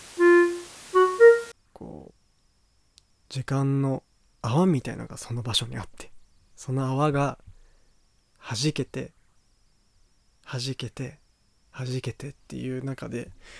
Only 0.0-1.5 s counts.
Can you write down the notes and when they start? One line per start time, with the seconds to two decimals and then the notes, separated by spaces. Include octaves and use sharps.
0.19 F4
0.95 F#4
1.20 A#4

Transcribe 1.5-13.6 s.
こう時間の泡みたいのがその場所にあってその泡が弾けて弾けて弾けてっていう中で